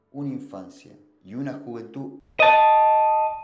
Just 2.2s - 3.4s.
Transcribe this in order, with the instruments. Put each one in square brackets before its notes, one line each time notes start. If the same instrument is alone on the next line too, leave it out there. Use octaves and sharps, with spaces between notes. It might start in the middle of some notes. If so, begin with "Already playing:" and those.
[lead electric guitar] D#5 A5